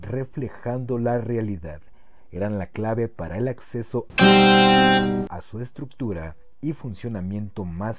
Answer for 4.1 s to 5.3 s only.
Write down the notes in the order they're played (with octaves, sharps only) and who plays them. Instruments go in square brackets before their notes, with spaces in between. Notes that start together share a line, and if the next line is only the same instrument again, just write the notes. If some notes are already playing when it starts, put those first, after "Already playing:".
[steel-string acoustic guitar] B2 G3 D#4 [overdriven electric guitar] C5 G5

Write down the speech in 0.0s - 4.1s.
reflejando la realidad, eran la clave para el acceso